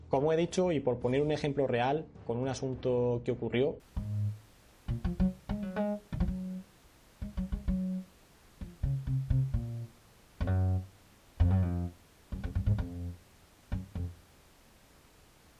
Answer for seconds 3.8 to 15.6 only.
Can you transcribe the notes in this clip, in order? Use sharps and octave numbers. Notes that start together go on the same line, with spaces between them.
G#2
A#2
F3
F#3
G#3
F#3
G#3
D#3
F3
F#3
G#3
F#3
G#3
F#3
F3
C#3
C3
C3
A#2
F2
F#2
F2
F#2
F2
F#2
F2
F#2
G#2
F2
F#2
F2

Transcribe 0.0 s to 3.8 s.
Como he dicho, y por poner un ejemplo real, con un asunto que ocurrió